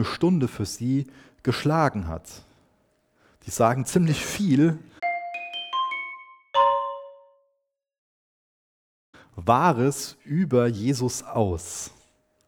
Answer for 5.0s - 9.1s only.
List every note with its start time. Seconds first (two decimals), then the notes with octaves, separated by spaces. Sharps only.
5.03 F5
5.34 D#7
5.53 G7
5.73 C6
5.91 C#7
6.54 C#5 A#5 C6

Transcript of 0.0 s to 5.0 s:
Stunde für sie geschlagen hat. Die sagen ziemlich viel